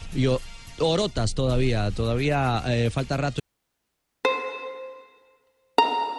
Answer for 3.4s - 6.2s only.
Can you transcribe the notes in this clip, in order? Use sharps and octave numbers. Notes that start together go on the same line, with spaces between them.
C5
A#5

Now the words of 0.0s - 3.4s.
Y o- horotas todavía, todavía eh, falta rato.